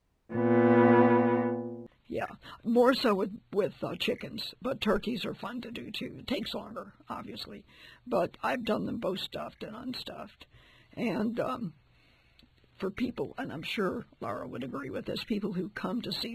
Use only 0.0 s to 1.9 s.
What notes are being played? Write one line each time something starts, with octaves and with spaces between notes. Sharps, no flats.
A#2 B3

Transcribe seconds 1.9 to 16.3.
yeah. More so with with uh, chickens, but turkeys are fun to do too. It takes longer, obviously, but I've done them both stuffed and unstuffed, and um, for people, and I'm sure Laura would agree with this, people who come to see